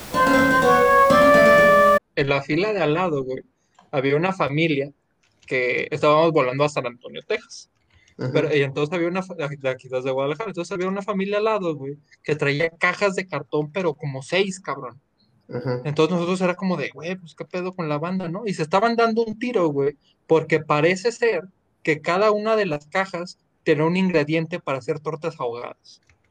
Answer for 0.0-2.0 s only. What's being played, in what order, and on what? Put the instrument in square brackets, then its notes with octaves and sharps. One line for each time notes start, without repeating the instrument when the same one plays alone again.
[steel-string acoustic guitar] D4 [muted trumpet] C5
[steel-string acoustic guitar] C#4
C4
C#4
C4
[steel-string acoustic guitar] B3 [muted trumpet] C#5
[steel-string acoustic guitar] C4 [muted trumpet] D5
[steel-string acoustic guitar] C#4
A3
A3
G#3